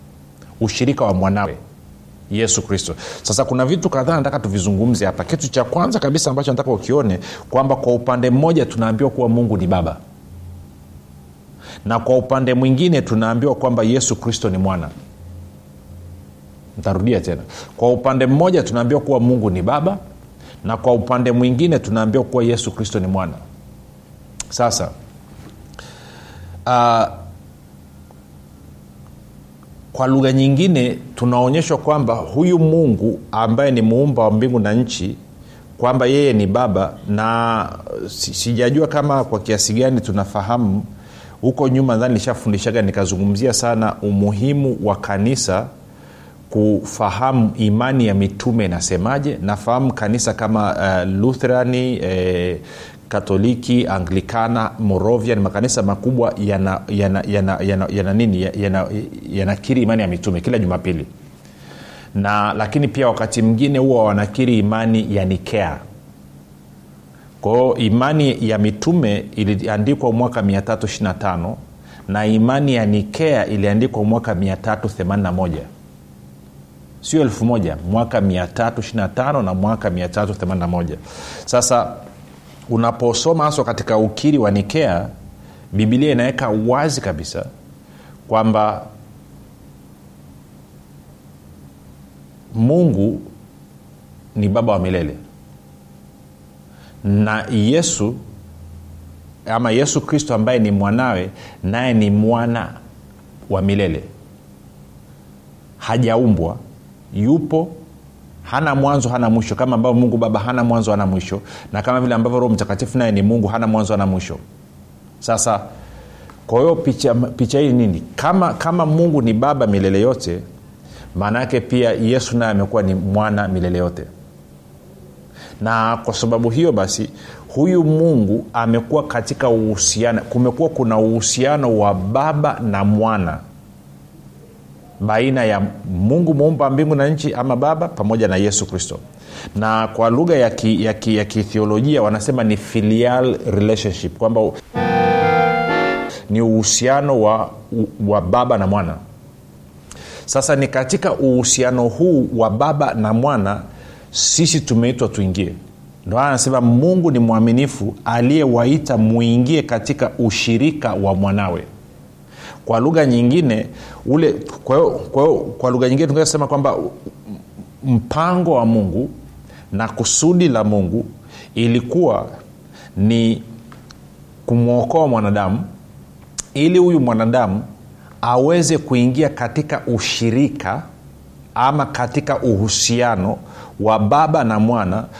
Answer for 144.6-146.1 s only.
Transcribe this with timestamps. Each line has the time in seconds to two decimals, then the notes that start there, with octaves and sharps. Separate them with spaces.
144.76 G2 C3 F3 A#3 B3 G5 A5
145.22 E3 F5
145.69 E3 F#3 C#4 D#4 G#4 A5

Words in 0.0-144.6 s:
Ushirika wa mwanawe. Yesu kristo. Sasa kuna vitu kadhaa nataka tuvizungumze hapa. Kitu cha kwanza kabisa ambacho nataka ukione kwamba kwa upande mmoja tunaambiwa kuwa mungu ni baba. Na kwa upande mwingine tunaambiwa kwamba yesu kristo ni mwana ntarudia tena. Kwa upande mmoja tunaambiwa kuwa mungu ni baba na kwa upande mwingine tunaambiwa kuwa yesu kristo ni mwana. Sasa uh, kwa lugha nyingine tunaonyeshwa kwamba huyu mungu ambaye ni muumba wa mbingu na nchi kwamba yeye ni baba na sijajua kama kwa kiasi gani tunafahamu huko nyuma nadhani nilishafundishaga nikazungumzia sana umuhimu wa kanisa kufahamu imani ya mitume inasemaje. Nafahamu kanisa kama uh, lutherani eh, katoliki anglikana morovia ni makanisa makubwa yana, yanakiri yana, yana imani ya mitume kila jumapili. Na lakini pia wakati mwingine huwa wanakiri imani ya nikea. Kwao imani ya mitume iliandikwa mwaka 325 na imani ya nikea iliandikwa mwaka 381 sio elfu moja mwaka 325 na mwaka 381 sasa unaposoma haswa katika ukiri wa nikea bibilia inaweka wazi kabisa kwamba mungu ni baba wa milele. Na yesu ama yesu kristo ambaye ni mwanawe naye ni mwana wa milele. Hajaumbwa yupo hana mwanzo hana mwisho. Kama ambavyo mungu baba hana mwanzo hana mwisho. Na kama vile ambavyo roho mtakatifu naye ni mungu hana mwanzo hana mwisho. Sasa kwa hiyo picha, picha hii nini? Kama kama mungu ni baba milele yote maana yake pia yesu naye amekuwa ni mwana milele yote. Na kwa sababu hiyo basi huyu mungu amekuwa katika uhusiano kumekuwa kuna uhusiano wa baba na mwana baina ya mungu muumba mbingu na nchi ama baba pamoja na yesu kristo. Na kwa lugha ya kithiolojia ki, ya ki wanasema ni filial relationship kwamba